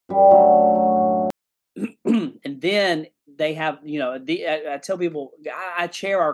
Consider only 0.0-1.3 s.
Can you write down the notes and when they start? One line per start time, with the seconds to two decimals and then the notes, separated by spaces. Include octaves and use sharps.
0.09 F#2 G3
0.31 D3 F#3 A3
0.53 F#2
0.75 F#3
0.96 A2